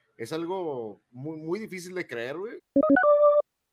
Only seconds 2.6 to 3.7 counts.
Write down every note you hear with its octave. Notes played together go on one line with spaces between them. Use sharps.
C#4
D#5
C#4
F#5
D5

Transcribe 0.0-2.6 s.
es algo muy, muy difícil de creer, güey.